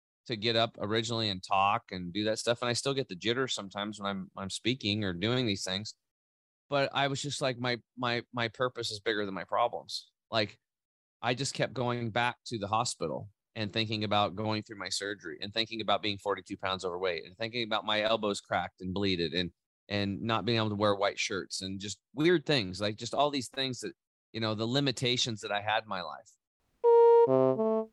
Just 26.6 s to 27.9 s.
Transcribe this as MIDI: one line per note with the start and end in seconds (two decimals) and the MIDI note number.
26.84 27.24 70
27.27 27.51 48
27.57 27.80 57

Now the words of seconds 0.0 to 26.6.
to get up originally and talk and do that stuff, and I still get the jitters sometimes when I'm I'm speaking or doing these things. But I was just like my my my purpose is bigger than my problems. Like I just kept going back to the hospital and thinking about going through my surgery and thinking about being 42 pounds overweight and thinking about my elbows cracked and bleeded and and not being able to wear white shirts and just weird things like just all these things that you know the limitations that I had in my life.